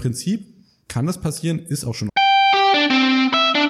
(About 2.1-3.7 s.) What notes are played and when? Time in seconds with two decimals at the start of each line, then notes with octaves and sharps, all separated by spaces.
2.17 G5
2.53 G4
2.74 D4
2.90 C4
3.34 E5
3.55 D4